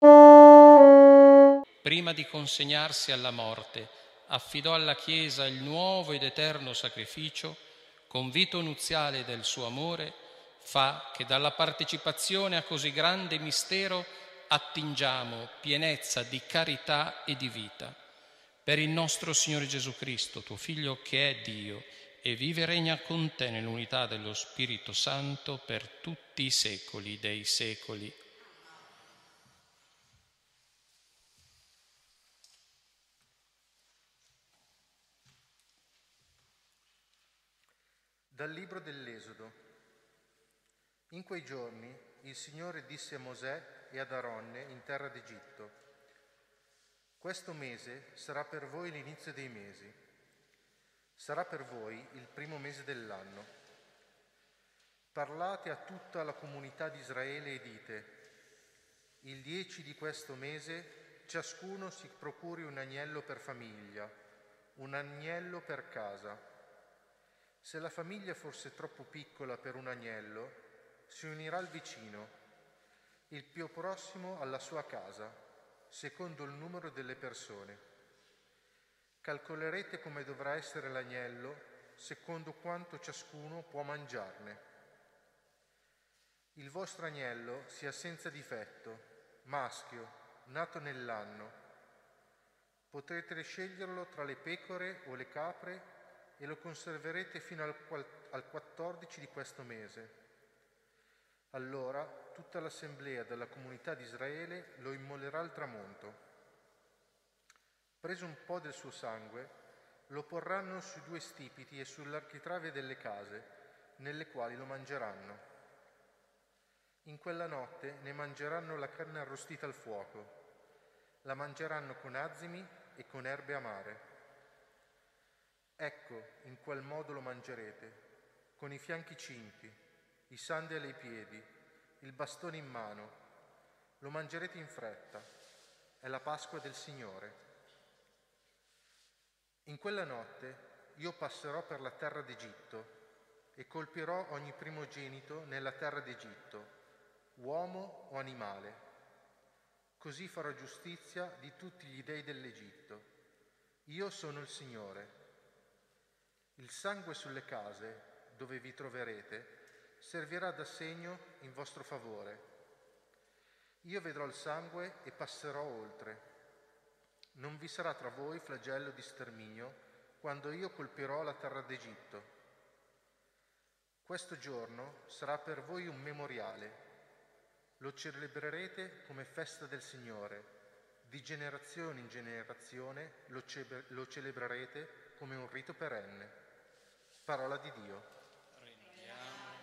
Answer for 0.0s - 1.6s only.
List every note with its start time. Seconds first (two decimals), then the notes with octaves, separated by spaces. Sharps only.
0.03 D4
0.76 C#4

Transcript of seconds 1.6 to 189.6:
prima di consegnarsi alla morte, affidò alla Chiesa il nuovo ed eterno sacrificio, convito nuziale del suo amore, fa che dalla partecipazione a così grande mistero attingiamo pienezza di carità e di vita per il nostro Signore Gesù Cristo, tuo Figlio che è Dio e vive e regna con te nell'unità dello Spirito Santo per tutti i secoli dei secoli. Dal libro dell'Esodo. In quei giorni il Signore disse a Mosè e ad Aronne in terra d'Egitto, questo mese sarà per voi l'inizio dei mesi, sarà per voi il primo mese dell'anno. Parlate a tutta la comunità di Israele e dite, il 10 di questo mese ciascuno si procuri un agnello per famiglia, un agnello per casa. Se la famiglia fosse troppo piccola per un agnello, si unirà al vicino, il più prossimo alla sua casa secondo il numero delle persone. Calcolerete come dovrà essere l'agnello secondo quanto ciascuno può mangiarne. Il vostro agnello sia senza difetto, maschio, nato nell'anno. Potrete sceglierlo tra le pecore o le capre e lo conserverete fino al 14 di questo mese allora tutta l'assemblea della comunità di Israele lo immolerà al tramonto. Preso un po' del suo sangue, lo porranno sui due stipiti e sull'architrave delle case, nelle quali lo mangeranno. In quella notte ne mangeranno la carne arrostita al fuoco, la mangeranno con azimi e con erbe amare. Ecco, in quel modo lo mangerete, con i fianchi cinti, i sandali ai piedi, il bastone in mano. Lo mangerete in fretta, è la Pasqua del Signore. In quella notte io passerò per la terra d'Egitto e colpirò ogni primogenito nella terra d'Egitto, uomo o animale. Così farò giustizia di tutti gli dei dell'Egitto. Io sono il Signore. Il sangue sulle case dove vi troverete servirà da segno in vostro favore. Io vedrò il sangue e passerò oltre. Non vi sarà tra voi flagello di sterminio quando io colpirò la terra d'Egitto questo giorno sarà per voi un memoriale. Lo celebrerete come festa del Signore. Di generazione in generazione lo, ce- lo celebrerete come un rito perenne. Parola di Dio. Rendiamo